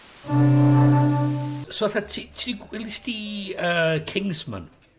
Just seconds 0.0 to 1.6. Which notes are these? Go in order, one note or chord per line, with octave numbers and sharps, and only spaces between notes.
C3 D4